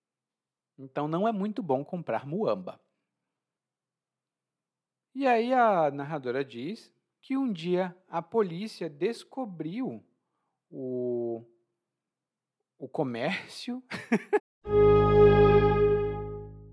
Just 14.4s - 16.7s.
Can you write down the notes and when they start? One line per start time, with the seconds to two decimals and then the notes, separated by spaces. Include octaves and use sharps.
14.68 G#1 G#4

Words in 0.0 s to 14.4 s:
Então não é muito bom comprar muamba. E aí a narradora diz que um dia a polícia descobriu o, o comércio